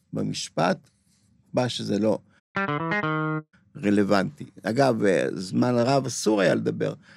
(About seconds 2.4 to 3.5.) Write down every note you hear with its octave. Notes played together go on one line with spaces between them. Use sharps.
G3
D3
E3
G#3
D#3